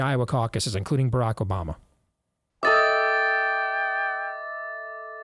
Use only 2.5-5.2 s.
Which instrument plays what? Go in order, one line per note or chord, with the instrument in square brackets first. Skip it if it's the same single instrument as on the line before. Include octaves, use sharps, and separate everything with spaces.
[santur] A4 D#5 E5 [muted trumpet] G5 [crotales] D6 A6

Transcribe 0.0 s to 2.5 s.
the Iowa caucuses, including Barack Obama.